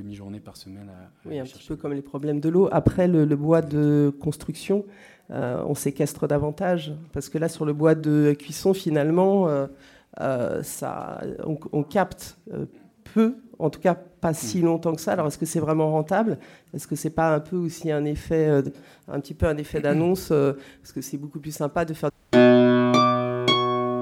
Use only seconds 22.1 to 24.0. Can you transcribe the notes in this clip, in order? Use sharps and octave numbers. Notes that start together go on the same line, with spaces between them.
B2
D6
C#6